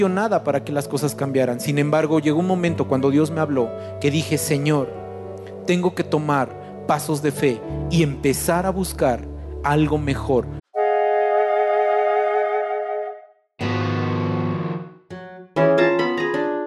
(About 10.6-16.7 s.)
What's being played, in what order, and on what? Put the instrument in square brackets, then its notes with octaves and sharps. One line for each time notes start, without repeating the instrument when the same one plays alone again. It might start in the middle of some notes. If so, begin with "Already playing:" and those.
[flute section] G#4 D#5 F5 F#5
[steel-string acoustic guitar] G#2 B3 [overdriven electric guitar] D#3 F3 [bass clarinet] F#4
[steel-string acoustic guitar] F#3
[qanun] E3 C#4 G#4
F4 A5 A#5
B3 B5
G#4 A#5
D4